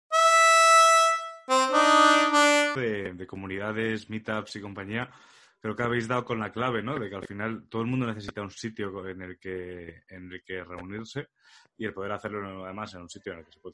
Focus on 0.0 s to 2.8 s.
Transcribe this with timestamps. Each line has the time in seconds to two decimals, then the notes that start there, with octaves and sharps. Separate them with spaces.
0.13 E5
1.49 C4
1.71 D4 D#4
2.32 D4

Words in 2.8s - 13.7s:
de, de comunidades, meetups y compañía creo que habéis dado con la clave, ¿no? De que al final todo el mundo necesita un sitio en el que, en el que reunirse y el poder hacerlo además en un sitio en el que se puede